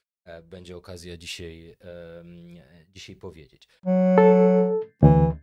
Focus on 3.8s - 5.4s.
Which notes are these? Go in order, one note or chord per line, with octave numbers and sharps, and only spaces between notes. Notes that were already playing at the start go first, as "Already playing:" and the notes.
F#3
A4
D2 E3